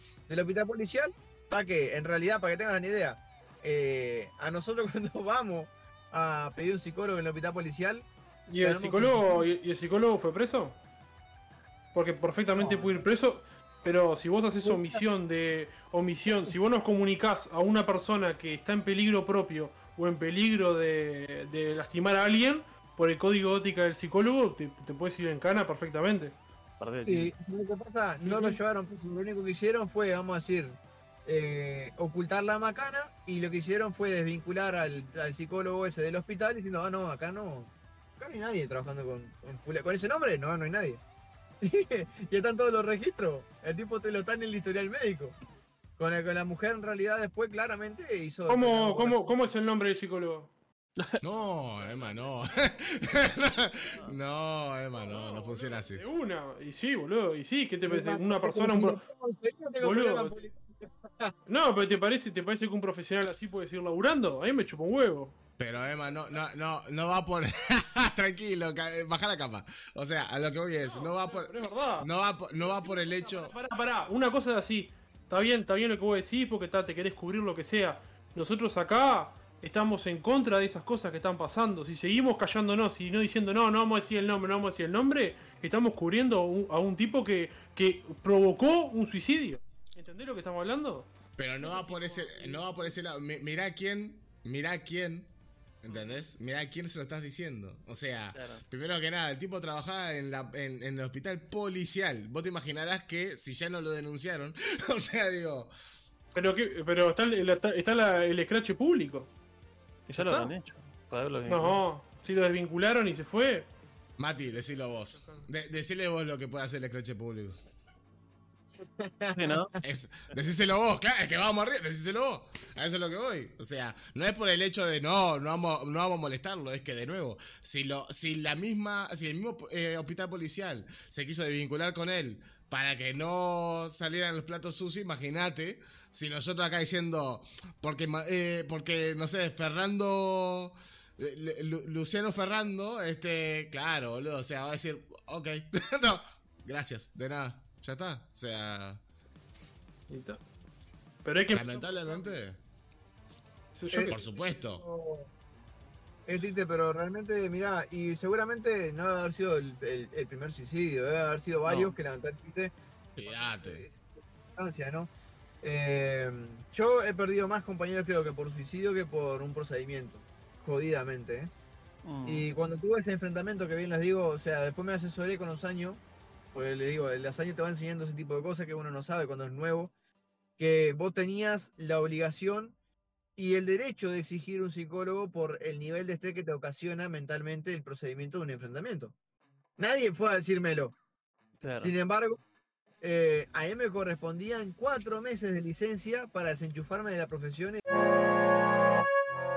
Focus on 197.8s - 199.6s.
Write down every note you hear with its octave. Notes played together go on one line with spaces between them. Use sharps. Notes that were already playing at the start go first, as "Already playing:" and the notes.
A#2 F3 G#3 C#5
F2 C3 F3